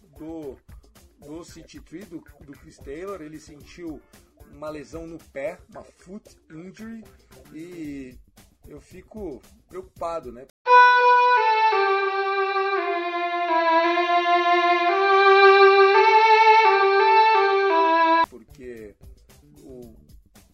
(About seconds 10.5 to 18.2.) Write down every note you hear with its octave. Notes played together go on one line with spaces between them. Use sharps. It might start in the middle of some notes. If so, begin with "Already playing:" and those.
B4
B4
A4
G4
G4
F4
E4
F4
G4
A4
G4
A4
G4
E4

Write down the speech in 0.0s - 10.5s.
do, do City Tree, do, do Chris Taylor. Ele sentiu uma lesão no pé, uma foot injury, e eu fico preocupado, né?